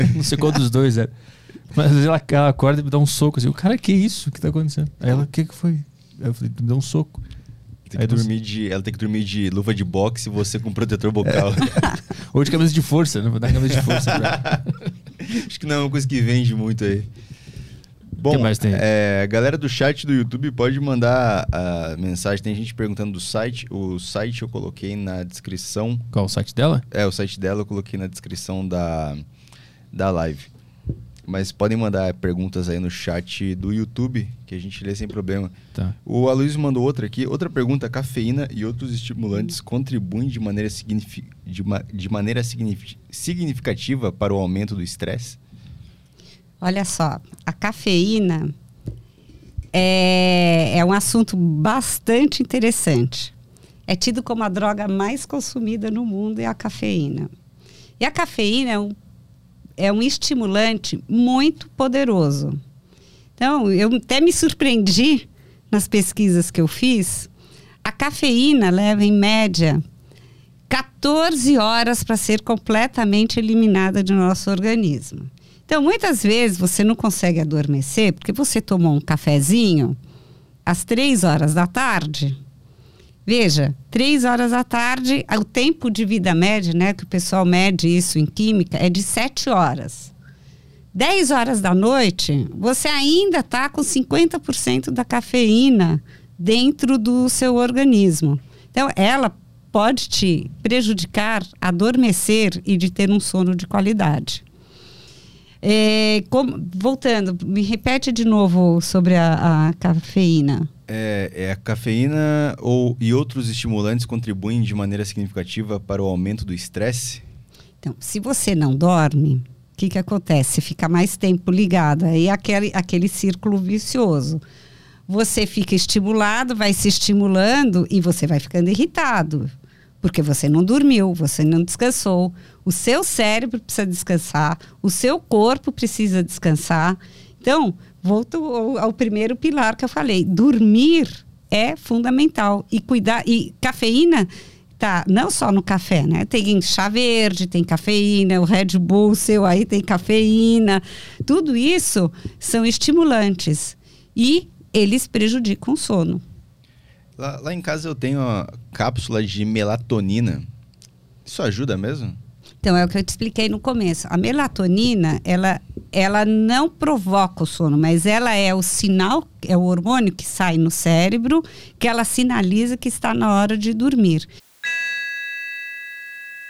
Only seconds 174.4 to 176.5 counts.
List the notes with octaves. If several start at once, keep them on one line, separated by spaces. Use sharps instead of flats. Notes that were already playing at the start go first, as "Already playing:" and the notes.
G#6 B6 E7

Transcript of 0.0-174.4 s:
Não sei qual dos dois era. Mas às vezes ela, ela acorda e me dá um soco assim. O cara, que isso? O que tá acontecendo? Aí ela, o que que foi? Aí eu falei, me deu um soco. Tem que dormir de, ela tem que dormir de luva de boxe e você com protetor bucal. Ou de camisa de força, né? Vou dar camisa de força pra ela. Acho que não é uma coisa que vende muito aí. Bom, que mais tem? é, a galera do chat do YouTube pode mandar a mensagem. Tem gente perguntando do site. O site eu coloquei na descrição. Qual o site dela? É, o site dela eu coloquei na descrição da, da live. Mas podem mandar perguntas aí no chat do YouTube, que a gente lê sem problema. Tá. O Aloysio mandou outra aqui. Outra pergunta: cafeína e outros estimulantes contribuem de maneira, signifi de ma- de maneira signifi- significativa para o aumento do estresse? Olha só, a cafeína é, é um assunto bastante interessante. É tido como a droga mais consumida no mundo é a cafeína. E a cafeína é um, é um estimulante muito poderoso. Então, eu até me surpreendi nas pesquisas que eu fiz. A cafeína leva, em média, 14 horas para ser completamente eliminada do nosso organismo. Então, muitas vezes você não consegue adormecer porque você tomou um cafezinho às três horas da tarde. Veja, três horas da tarde, o tempo de vida média, né, que o pessoal mede isso em química, é de sete horas. 10 horas da noite, você ainda está com 50% da cafeína dentro do seu organismo. Então, ela pode te prejudicar, adormecer e de ter um sono de qualidade. É, como- voltando, me repete de novo sobre a, a cafeína. É, é a cafeína ou, e outros estimulantes contribuem de maneira significativa para o aumento do estresse? Então, se você não dorme, o que, que acontece? Você fica mais tempo ligado, aí é aquele, aquele círculo vicioso. Você fica estimulado, vai se estimulando e você vai ficando irritado. Porque você não dormiu, você não descansou. O seu cérebro precisa descansar, o seu corpo precisa descansar. Então, volto ao, ao primeiro pilar que eu falei: dormir é fundamental. E cuidar. E cafeína tá não só no café, né? Tem chá verde, tem cafeína, o Red Bull seu aí tem cafeína. Tudo isso são estimulantes. E eles prejudicam o sono. Lá, lá em casa eu tenho a cápsula de melatonina. Isso ajuda mesmo? Então, é o que eu te expliquei no começo. A melatonina, ela, ela não provoca o sono, mas ela é o sinal, é o hormônio que sai no cérebro, que ela sinaliza que está na hora de dormir.